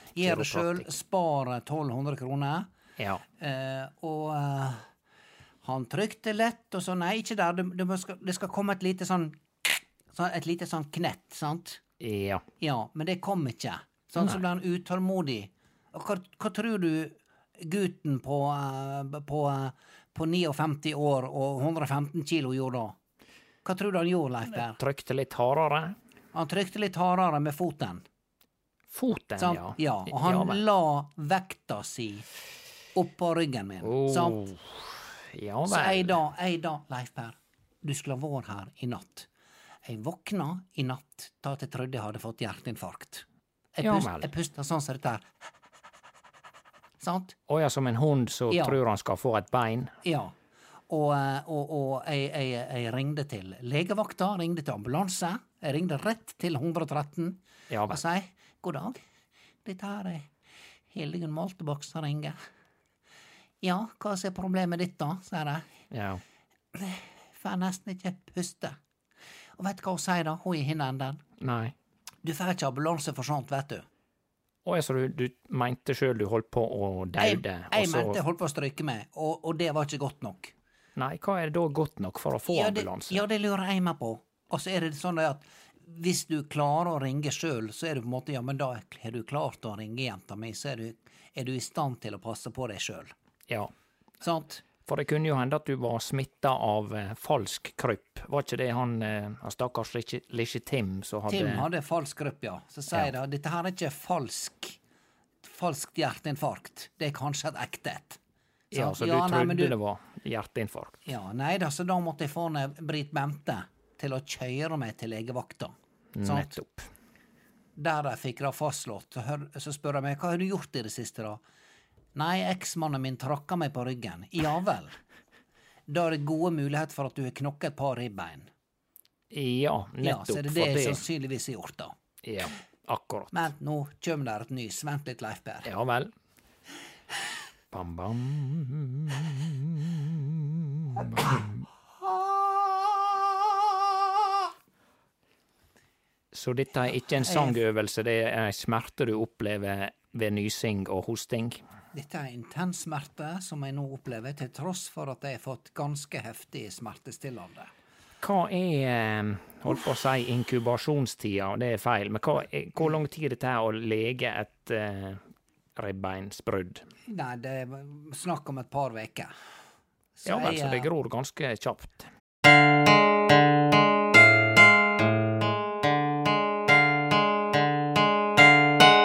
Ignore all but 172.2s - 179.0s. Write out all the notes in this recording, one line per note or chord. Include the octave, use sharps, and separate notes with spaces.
D3 F5
G#3
D3
G#3
A2 F5
G#3 F5
A2
G#3
D3
G#3
D3 F5
G#3
D3
G#3
D3 F5
G#3 F#5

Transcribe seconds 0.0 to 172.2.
Gjør det sjøl, spar 1200 kroner. Ja. Eh, og eh, han trykte lett, og så nei, ikke der, det, det, skal, det skal komme et lite sånn sånn- Et lite sånn knett, sant? Ja. Ja, men det kom ikke. Sånn så ble han utålmodig. Og hva, hva tror du gutten på, eh, på, eh, på 59 år og 115 kilo gjorde da? Hva tror du han gjorde, Leif Per? Trykte litt hardere. Han trykte litt hardere med foten. Foten, Sant? ja. Ja, og han ja, la vekta si oppå ryggen min. Oh, Sant? Ja Så ei dag, da, jeg da, Leif Per, du skulle ha vært her i natt. Jeg våkna i natt da jeg trodde jeg hadde fått hjerteinfarkt. Jeg, Ja pust, jeg pusta sånn som dette her. Sant? Å ja, som en hund som Ja. tror han skal få et bein. Ja. Og, eh, og, og jeg, jeg, jeg ringde til legevakta, ringde til ambulanse. Jeg ringte rett til 113 Ja og sa god dag, dette her er Hildegunn Moltebakk som ringer. Ja, hva er problemet ditt da, sier jeg. Ja. Får nesten ikke puste. Og vet du hva hun sier da, hun i hinnenden? Nei. Du får ikke ambulanse for sånt, vet du. Å ja, så du, du mente sjøl du holdt på å Jeg, daude, jeg så mente jeg holdt på å stryke meg, og, og det var ikke godt nok. Nei, hva er det da godt nok for å få Ja det, ambulanse? ja, det lurer jeg meg på. Og så er det sånn at hvis du klarer å ringe sjøl, så er du på en måte Ja, men da har du klart å ringe jenta mi, så er du, er du i stand til å passe på deg sjøl. Ja. Sant? For det kunne jo hende at du var smitta av eh, falsk krypp. Var ikke det han, eh, han stakkars lille, Tim som hadde Tim hadde falsk krypp, ja. Så sier Ja. de dette her er ikke falsk falskt hjerteinfarkt. Det er kanskje et ekte et. Ja, så Ja, du trodde nei, du- det var hjerteinfarkt. Ja, nei da, så da måtte jeg få ned Britt Bente til å kjøre meg til legevakta. Nettopp. Der de fikk det fastslått, så, hør, så spør jeg meg hva har du gjort i det siste, da? Nei, eksmannen min trakka meg på ryggen. Ja vel. Da er det gode muligheter for at du har knokket et par ribbein. Ja, Ja, nettopp så er det det jeg sannsynligvis har gjort, da. Ja, akkurat. Men nå kjem der et nys. Vent litt, Leif Per. Ja vel. Bam, bam. Så dette er ikke en sangøvelse, det er ei smerte du opplever ved nysing og hosting? Dette er intens smerte som jeg nå opplever, til tross for at jeg har fått ganske heftig smertestillende. Hva er, eh, holdt på å si, inkubasjonstida? Det er feil, men hva, hvor lang tid det tar å lege et uh, ribbeinsbrudd? Nei, det er snakk om et par veker. Ja vel, så det eh, gror ganske kjapt.